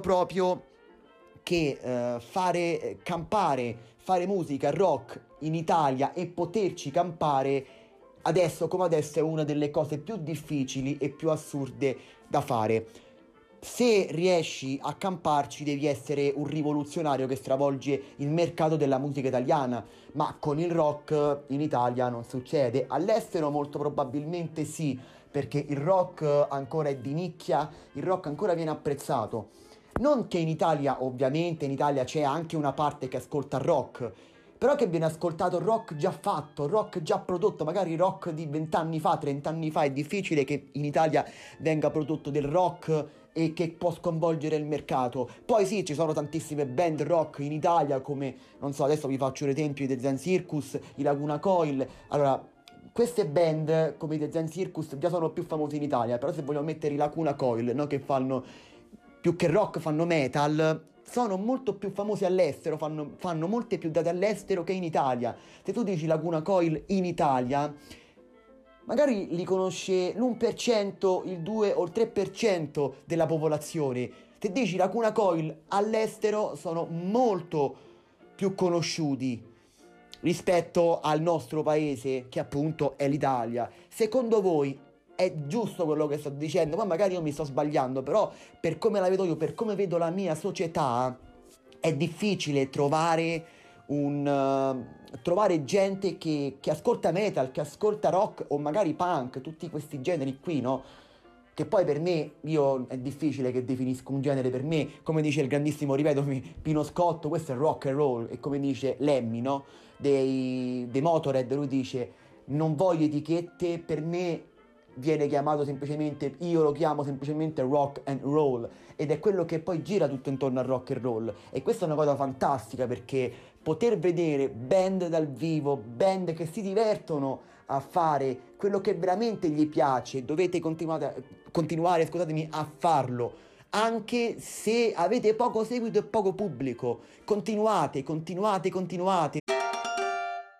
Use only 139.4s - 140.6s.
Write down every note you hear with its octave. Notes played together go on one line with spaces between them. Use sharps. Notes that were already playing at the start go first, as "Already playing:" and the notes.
G4 A#4 D5 E5
F5
F5
F5
G4 D5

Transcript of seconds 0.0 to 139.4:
proprio che eh, fare campare, fare musica rock in Italia e poterci campare adesso come adesso è una delle cose più difficili e più assurde da fare se riesci a camparci devi essere un rivoluzionario che stravolge il mercato della musica italiana, ma con il rock in Italia non succede. All'estero molto probabilmente sì, perché il rock ancora è di nicchia, il rock ancora viene apprezzato. Non che in Italia, ovviamente in Italia c'è anche una parte che ascolta rock, però che viene ascoltato rock già fatto, rock già prodotto, magari rock di vent'anni fa, trent'anni fa, è difficile che in Italia venga prodotto del rock e che può sconvolgere il mercato. Poi sì, ci sono tantissime band rock in Italia come, non so, adesso vi faccio l'esempio dei Zen Circus, i Laguna Coil. Allora, queste band come The Zen Circus già sono più famose in Italia, però se vogliamo mettere i Lacuna Coil, no, che fanno più che rock fanno metal, sono molto più famosi all'estero, fanno, fanno molte più date all'estero che in Italia. Se tu dici Laguna Coil in Italia, magari li conosce l'1%, il 2 o il 3% della popolazione. Se dici Laguna Coil all'estero sono molto più conosciuti rispetto al nostro paese che appunto è l'Italia. Secondo voi è giusto quello che sto dicendo, ma magari io mi sto sbagliando, però per come la vedo io, per come vedo la mia società, è difficile trovare un... Uh, trovare gente che, che ascolta metal, che ascolta rock o magari punk, tutti questi generi qui, no? che poi per me, io è difficile che definisco un genere per me, come dice il grandissimo, ripetomi, Pino Scotto, questo è rock and roll, e come dice Lemmy, no? Dei, dei Motorhead, lui dice, non voglio etichette, per me viene chiamato semplicemente, io lo chiamo semplicemente rock and roll ed è quello che poi gira tutto intorno al rock and roll e questa è una cosa fantastica perché poter vedere band dal vivo, band che si divertono a fare quello che veramente gli piace, dovete continuare, scusatemi, a farlo anche se avete poco seguito e poco pubblico. Continuate, continuate, continuate.